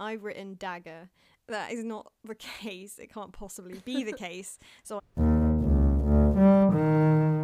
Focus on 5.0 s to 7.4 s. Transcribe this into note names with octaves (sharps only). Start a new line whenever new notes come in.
D#2
C#2
D2
G3
D#3